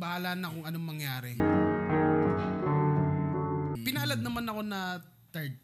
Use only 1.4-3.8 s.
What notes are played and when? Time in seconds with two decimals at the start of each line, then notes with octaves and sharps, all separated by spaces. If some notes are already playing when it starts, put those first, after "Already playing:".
Already playing: F#2 D#3 A#3 D#4 G#4
1.54 F#2
1.90 D#3 A#3 D#4 G#4
2.25 F#2
2.62 D3 F#3
2.97 F#2
3.33 D3 F#3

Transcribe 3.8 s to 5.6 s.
Pinalad naman ako na third Mm.